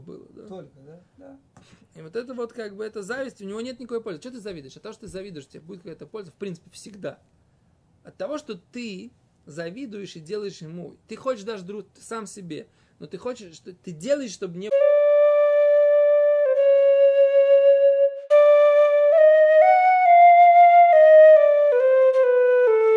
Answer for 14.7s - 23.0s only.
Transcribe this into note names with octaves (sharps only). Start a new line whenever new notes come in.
C#5
D5
C5
C#5
D5
E5
D#5
F#5
F5
D#5
D5
B4
C5
C5
B4
A4